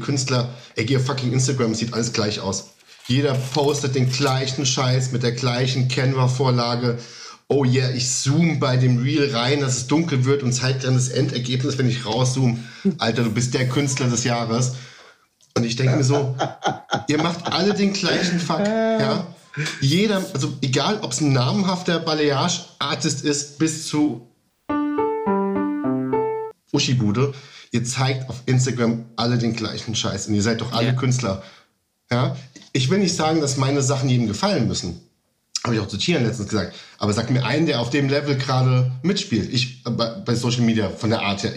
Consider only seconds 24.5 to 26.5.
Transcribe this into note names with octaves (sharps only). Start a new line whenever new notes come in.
D4
A4
G3
D4
C3
A4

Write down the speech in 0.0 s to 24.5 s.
Künstler, ey, geh auf fucking Instagram, sieht alles gleich aus. Jeder postet den gleichen Scheiß mit der gleichen Canva-Vorlage. Oh yeah, ich zoome bei dem Reel rein, dass es dunkel wird und zeigt dann das Endergebnis, wenn ich rauszoome. Alter, du bist der Künstler des Jahres. Und ich denke mir so, ihr macht alle den gleichen Fuck, ja? Jeder, also egal, ob es ein namhafter Balayage-Artist ist, bis zu